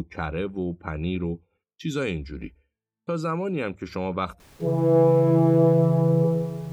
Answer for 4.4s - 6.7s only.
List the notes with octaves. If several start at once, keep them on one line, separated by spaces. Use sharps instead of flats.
C#3 E3